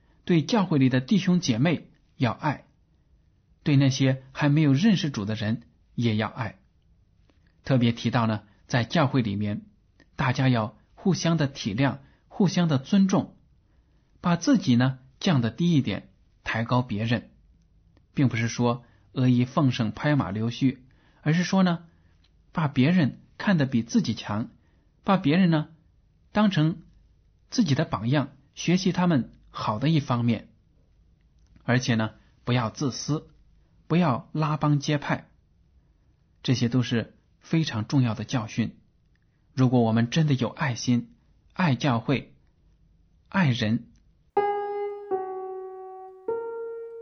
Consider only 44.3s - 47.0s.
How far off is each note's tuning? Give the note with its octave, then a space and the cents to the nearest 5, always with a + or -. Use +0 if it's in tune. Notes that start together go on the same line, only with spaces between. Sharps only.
G#4 -30
F#4 +30
A#4 -25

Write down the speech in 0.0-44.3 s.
对教会里的弟兄姐妹要爱，对那些还没有认识主的人也要爱。特别提到呢，在教会里面，大家要互相的体谅，互相的尊重，把自己呢降的低一点，抬高别人，并不是说阿谀奉承、拍马溜须，而是说呢，把别人看得比自己强，把别人呢当成自己的榜样，学习他们好的一方面，而且呢，不要自私，不要拉帮结派，这些都是。非常重要的教训。如果我们真的有爱心、爱教会、爱人、